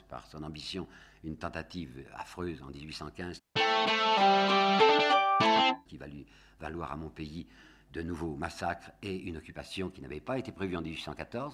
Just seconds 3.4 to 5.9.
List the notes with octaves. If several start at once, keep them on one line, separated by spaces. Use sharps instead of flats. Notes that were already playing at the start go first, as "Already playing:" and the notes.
A3 E4 C5 G5
A3 C5 E5 A5
G3 G4 C5 E5
G4 E5 C6
C4 A4 E5 G5
D4
D4
G4 D5 G5 D6
A3 E4 C5 A5
C4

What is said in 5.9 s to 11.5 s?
qui va lui valoir à mon pays de nouveaux massacres et une occupation qui n'avait pas été prévue en 1814.